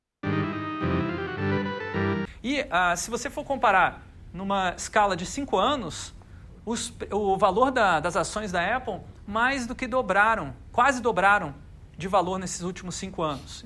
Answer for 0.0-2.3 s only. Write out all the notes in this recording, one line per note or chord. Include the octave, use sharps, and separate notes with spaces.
G#2 D#3 G3 D4
D#4
E4
D#4
F2 C3 E3 G3
D#4
E4
F4
G4
F#4
G2 D3 G3 A4
B4
B4
A4
G2 E3 G3 A#4